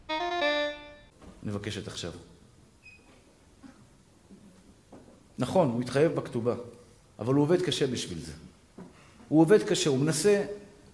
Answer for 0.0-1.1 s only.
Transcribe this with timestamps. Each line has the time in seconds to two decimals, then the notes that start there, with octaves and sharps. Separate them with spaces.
0.09 D#4
0.20 F4
0.31 F4
0.41 D4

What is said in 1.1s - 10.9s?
נבקשת עכשיו. נכון, הוא התחייב בכתובה, אבל הוא עובד קשה בשביל זה. הוא עובד קשה, הוא מנסה